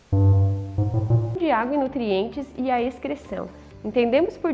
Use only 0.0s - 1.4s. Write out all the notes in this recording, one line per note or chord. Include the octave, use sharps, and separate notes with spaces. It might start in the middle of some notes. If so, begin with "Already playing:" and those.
G2
G#2
A2
A#2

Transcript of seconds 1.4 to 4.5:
de água e nutrientes e a excreção. Entendemos por